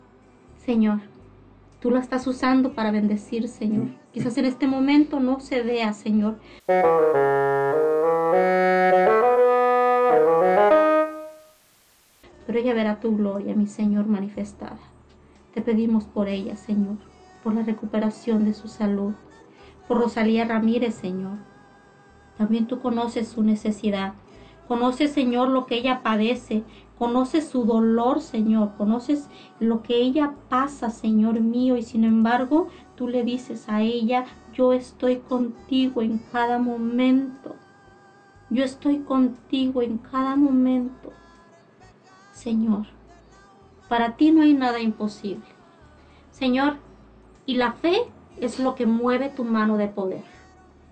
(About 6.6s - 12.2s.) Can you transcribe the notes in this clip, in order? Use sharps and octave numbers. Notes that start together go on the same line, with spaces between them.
F#3
E3
D#3
C#3
D#3
E3
F#3
F#3
A3
B3
B3
D#3
E3
F#3
G#3
D#4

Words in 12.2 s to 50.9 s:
pero ella verá tu gloria, mi Señor, manifestada. Te pedimos por ella, Señor, por la recuperación de su salud, por Rosalía Ramírez, Señor. También tú conoces su necesidad. Conoces, Señor, lo que ella padece. Conoces su dolor, Señor. Conoces lo que ella pasa, Señor mío. Y sin embargo, tú le dices a ella, yo estoy contigo en cada momento. Yo estoy contigo en cada momento. Señor, para ti no hay nada imposible. Señor, y la fe es lo que mueve tu mano de poder.